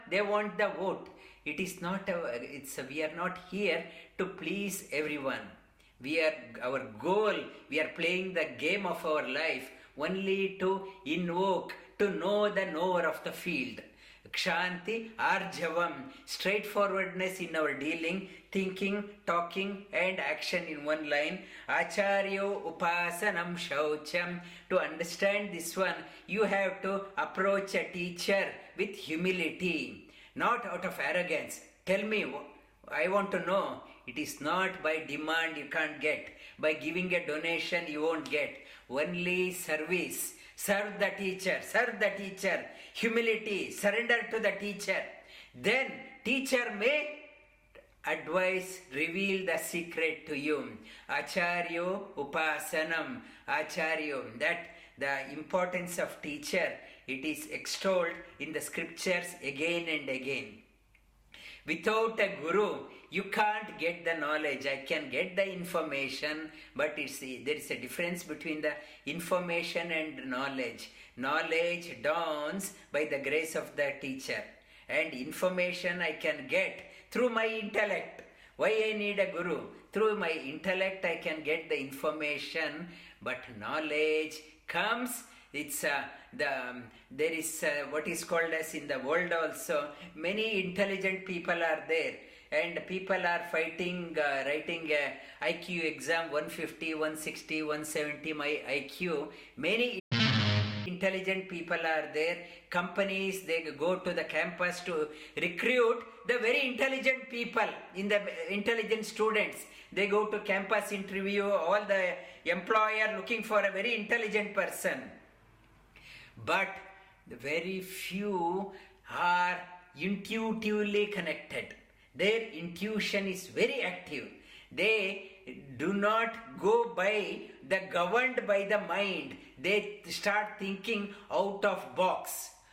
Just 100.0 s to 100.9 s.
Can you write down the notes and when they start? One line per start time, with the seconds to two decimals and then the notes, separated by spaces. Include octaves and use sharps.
100.13 A#2
100.19 A3
100.26 C3
100.32 A2
100.38 G#2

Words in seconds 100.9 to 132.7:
intelligent people are there. Companies they go to the campus to recruit the very intelligent people in the intelligent students. They go to campus interview all the employer looking for a very intelligent person but the very few are intuitively connected. Their intuition is very active. They do not go by the governed by the mind. They start thinking out of box.